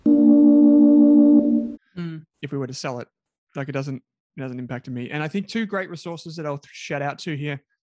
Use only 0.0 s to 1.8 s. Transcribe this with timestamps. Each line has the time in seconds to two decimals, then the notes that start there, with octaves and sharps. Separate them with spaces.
0.06 A#3 D4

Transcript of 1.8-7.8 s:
Mm. if we were to sell it. Like it doesn't it hasn't impacted me. And I think two great resources that I'll shout out to here